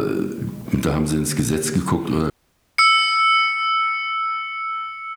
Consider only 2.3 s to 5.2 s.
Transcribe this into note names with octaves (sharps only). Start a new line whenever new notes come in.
E6 C#7